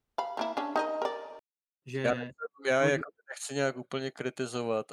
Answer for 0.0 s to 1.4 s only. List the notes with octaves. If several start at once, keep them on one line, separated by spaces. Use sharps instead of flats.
F5 B5
F3 A#3 E4
C#4 D4
D#4 A#4 D#5
A#4 D5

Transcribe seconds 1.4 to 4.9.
Že... Já, já jako nechci nějak úplně kritizovat,